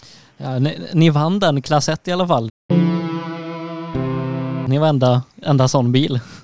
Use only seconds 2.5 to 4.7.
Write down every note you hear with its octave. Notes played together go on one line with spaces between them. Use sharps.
D3 E3 F3
C3